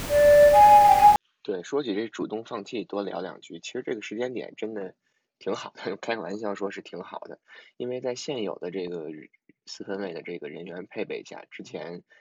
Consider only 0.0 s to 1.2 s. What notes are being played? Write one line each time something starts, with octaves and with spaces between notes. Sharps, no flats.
D5
G#5
G#5
G5
G#5